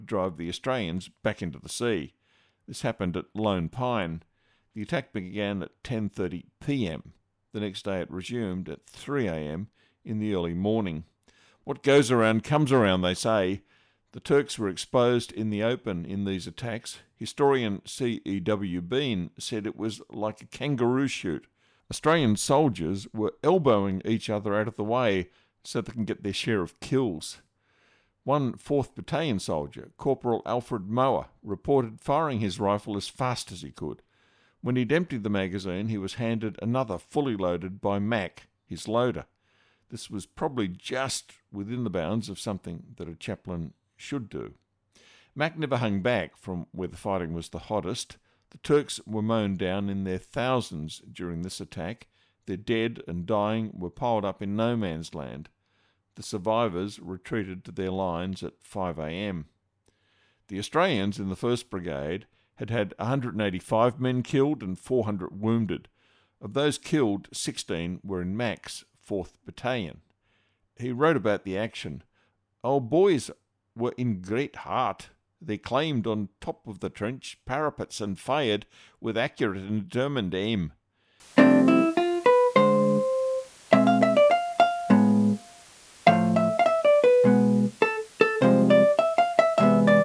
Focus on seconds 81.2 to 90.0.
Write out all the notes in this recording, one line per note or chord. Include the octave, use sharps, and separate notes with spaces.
C2 C3 F3 A3 C4 D4
E4
F4
B4
D2 D3 G#3 C5
B2 G#3 C4 E5
F5
E5
D5
F5
F5
A2 G#3 B3
A2 F3 A3 F5
E5
F5
E5
D5
B4
B2 G#3 B3
A4
A4
C2 C3 F3 G#3 C5
D5
E5
F5
E5
E2 C3 G#3 B3 E5
D5